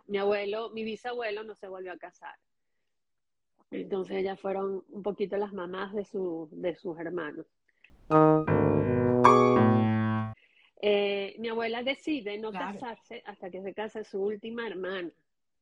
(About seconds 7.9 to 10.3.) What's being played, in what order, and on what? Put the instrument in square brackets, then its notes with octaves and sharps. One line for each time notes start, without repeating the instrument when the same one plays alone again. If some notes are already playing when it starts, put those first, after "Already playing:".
[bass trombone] D#3 [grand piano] D#6
[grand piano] G#1 [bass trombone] D2
[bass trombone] B2
[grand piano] G#4 C#6 D6
A2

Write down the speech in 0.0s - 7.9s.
Mi abuelo, mi bisabuelo no se volvió a casar. Entonces ellas fueron un poquito las mamás de, su, de sus hermanos.